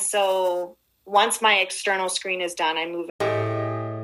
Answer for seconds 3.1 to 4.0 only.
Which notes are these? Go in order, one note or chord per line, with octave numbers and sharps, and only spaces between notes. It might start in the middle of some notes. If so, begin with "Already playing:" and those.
A2 G4 G#4 D#5